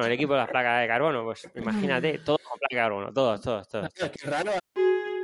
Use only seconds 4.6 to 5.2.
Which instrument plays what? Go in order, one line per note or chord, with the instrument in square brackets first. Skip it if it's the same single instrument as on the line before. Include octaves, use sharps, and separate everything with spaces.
[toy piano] F#4 [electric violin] G#4